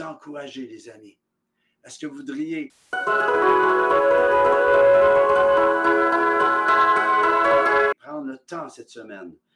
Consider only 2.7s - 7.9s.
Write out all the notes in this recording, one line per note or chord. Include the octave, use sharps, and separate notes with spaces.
F#5
G#3 E5
G#4
B4
E4
F#4
G#4
G#3
E5
E4 C#5
B4
B3
G#4
B3 E5
C#5
G#3 E5
E5
G#3
C#5
G#3
F#5
E4
E4
E4
G#3 F#5
G#3 E5
G#3 F#5
E4 E5
C#5
E4
G#4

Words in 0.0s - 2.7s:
encourager, les amis. Est-ce que vous voudriez